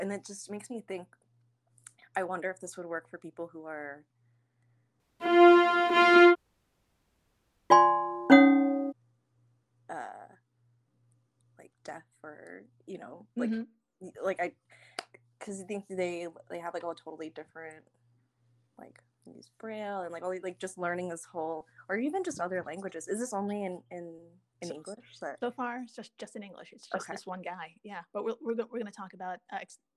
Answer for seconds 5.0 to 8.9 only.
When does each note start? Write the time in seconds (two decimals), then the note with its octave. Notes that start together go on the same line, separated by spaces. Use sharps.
5.25 F4
5.93 F4
7.70 F4 D5 G#5 C6
8.30 C#4 D#4 C#5 F#5 D#6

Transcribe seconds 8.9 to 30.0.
uh like deaf or you know, like Mhm. like I because I think they they have like a totally different like use braille and like all like just learning this whole or even just other languages. Is this only in in in So- English? That So far, it's just just in English. It's just Okay. this one guy. Yeah, but we're we're, go- we're going to talk about uh, ex-